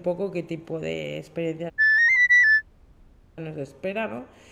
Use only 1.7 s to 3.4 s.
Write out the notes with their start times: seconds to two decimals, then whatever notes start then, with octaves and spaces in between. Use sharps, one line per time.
1.79 A6
1.98 A#6
2.09 C7
2.16 B6
2.29 B6
2.44 A6